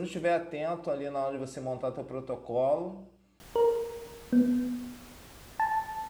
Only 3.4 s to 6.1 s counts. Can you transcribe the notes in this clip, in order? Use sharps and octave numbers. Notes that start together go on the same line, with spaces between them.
A#4
B3
A5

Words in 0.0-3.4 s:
não estiver atento ali na hora de você montar teu protocolo,